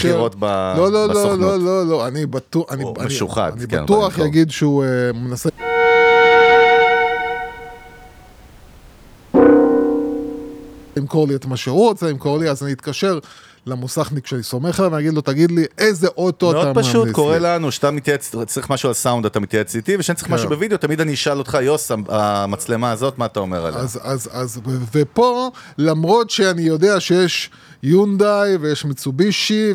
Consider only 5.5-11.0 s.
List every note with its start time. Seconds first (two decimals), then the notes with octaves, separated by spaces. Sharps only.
5.62 A#4 F#5
9.34 C4 D4 E4 F#4 A#4 B4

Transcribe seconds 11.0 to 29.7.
למכור לי את מה שהוא רוצה למכור לי, אז אני אתקשר למוסכניק שאני סומך עליו, ואני אגיד לו, תגיד לי, איזה אוטו אתה מאוד ממליץ לי? פשוט, קורה לנו, שאתה מתייעץ, צריך משהו על סאונד, אתה מתייעץ איתי, וכשאני צריך כן. משהו בווידאו, תמיד אני אשאל אותך, יוס, המצלמה הזאת, מה אתה אומר עליה? אז, אז, אז, ופה, למרות שאני יודע שיש יונדאי, ויש מיצובישי,